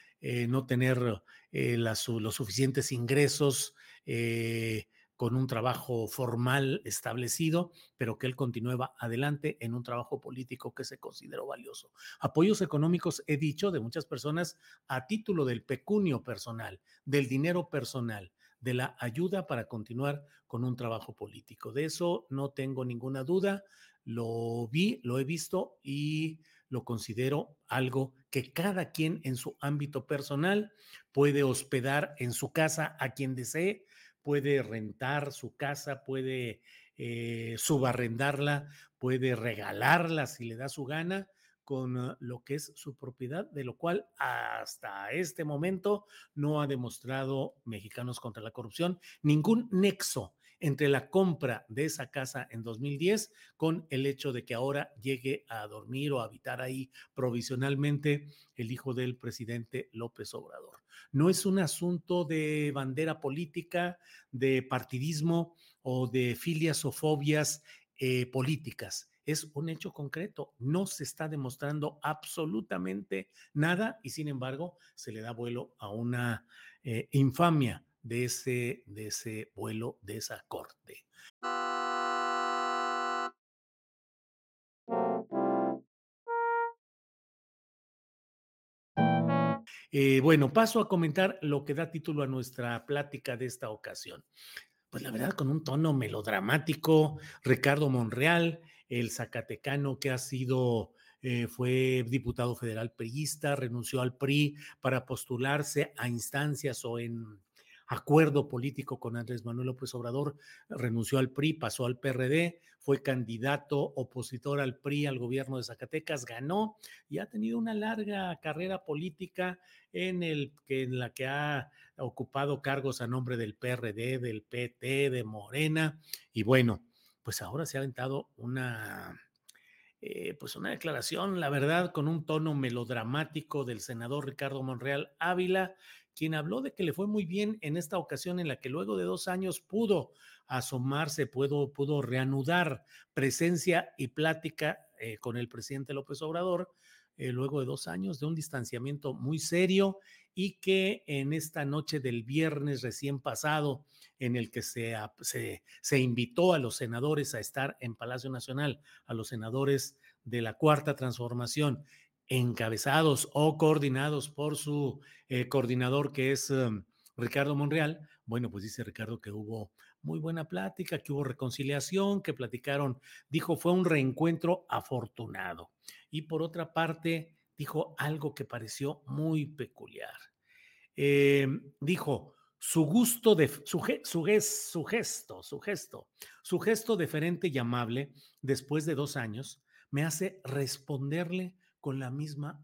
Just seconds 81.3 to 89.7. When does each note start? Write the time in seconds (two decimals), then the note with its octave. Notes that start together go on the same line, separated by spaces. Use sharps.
81.43 B3 F4 G4 E6 F#6
84.90 C3 F#3 A3 A#3 C4
85.33 C3 G3 A3 C4 E4 F4
86.29 A#4
88.97 A#2 E3 A3 G5
89.28 C#4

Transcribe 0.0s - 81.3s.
eh, no tener eh, los suficientes ingresos con un trabajo formal establecido, pero que él continuaba adelante en un trabajo político que se consideró valioso. Apoyos económicos, he dicho, de muchas personas a título del pecunio personal, del dinero personal, de la ayuda para continuar con un trabajo político. De eso no tengo ninguna duda, lo vi, lo he visto y lo considero algo que cada quien en su ámbito personal puede hospedar en su casa a quien desee, puede rentar su casa, puede eh, subarrendarla, puede regalarla si le da su gana con ah, lo que es su propiedad, de lo cual hasta este momento no ha demostrado Mexicanos contra la Corrupción ningún nexo entre la compra de esa casa en 2010 con el hecho de que ahora llegue a dormir o a habitar ahí provisionalmente el hijo del presidente López Obrador. No es un asunto de bandera política, de partidismo o de filias o fobias eh, políticas es un hecho concreto. No se está demostrando absolutamente nada y sin embargo se le da vuelo a una eh, infamia de ese, de ese vuelo, de esa corte.